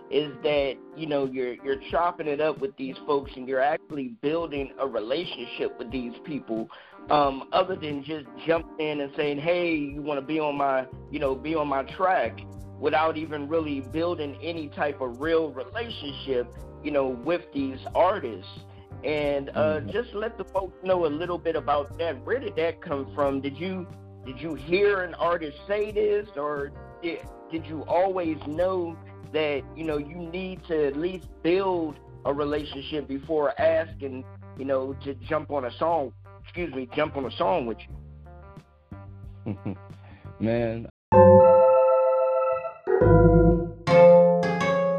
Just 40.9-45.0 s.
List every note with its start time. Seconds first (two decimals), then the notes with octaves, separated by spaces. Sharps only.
41.12 G2 F#3 C5 A5
41.40 E5
42.87 F#4 G#4 A#4
43.01 G#1 E3 F3 F4 B4
43.87 F3 A4
44.43 G#4
44.60 C#5